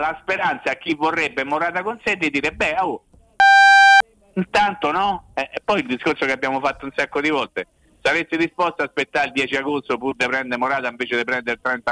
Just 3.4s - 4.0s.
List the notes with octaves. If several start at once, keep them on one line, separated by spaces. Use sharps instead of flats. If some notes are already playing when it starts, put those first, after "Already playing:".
Already playing: G5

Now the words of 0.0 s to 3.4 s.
la speranza a chi vorrebbe Morata con sé di dire, beh, oh,